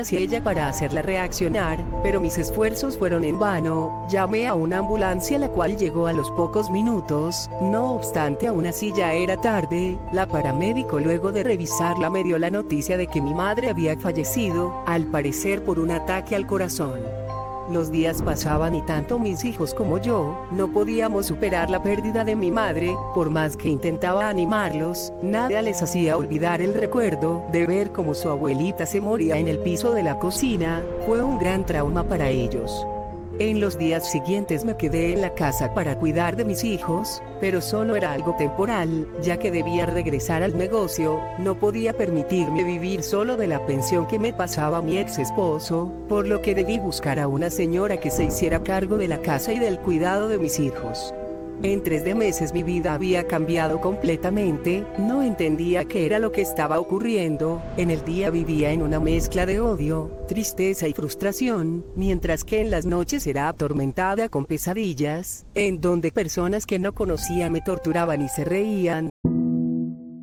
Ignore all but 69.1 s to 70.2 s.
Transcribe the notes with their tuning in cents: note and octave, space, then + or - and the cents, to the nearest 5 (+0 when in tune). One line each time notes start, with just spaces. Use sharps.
E3 +0 B3 -20